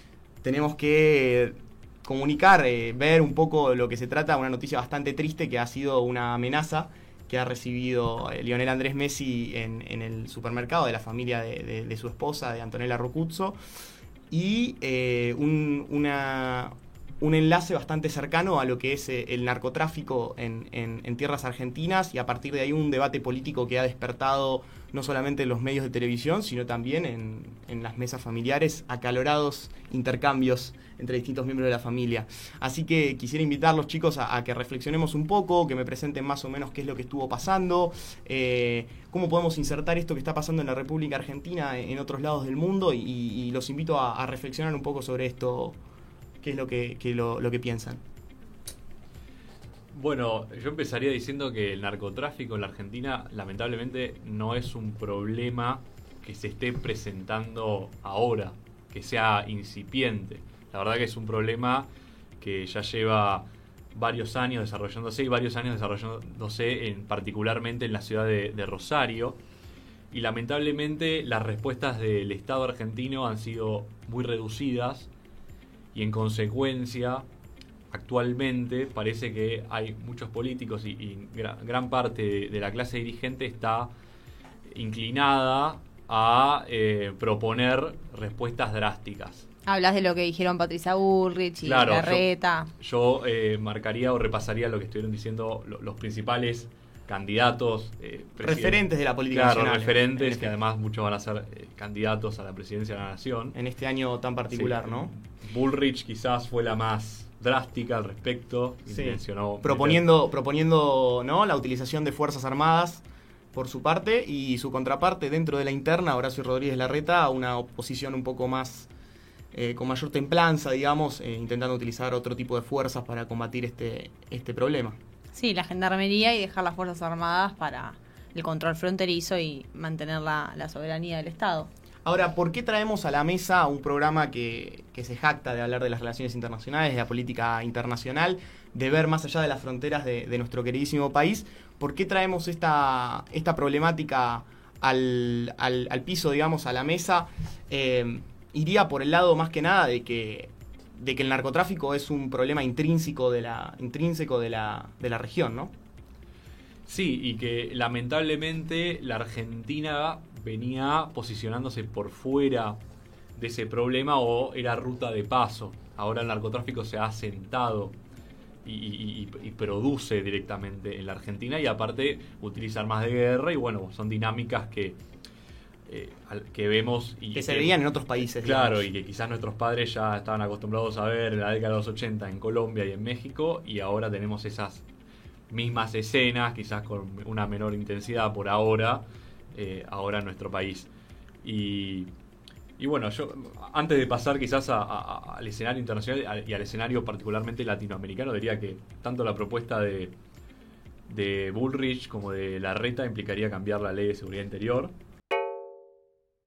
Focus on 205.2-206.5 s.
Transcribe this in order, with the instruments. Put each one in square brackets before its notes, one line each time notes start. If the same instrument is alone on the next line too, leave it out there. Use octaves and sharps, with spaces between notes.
[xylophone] G4 A#4 C#5 F5 A5 C#7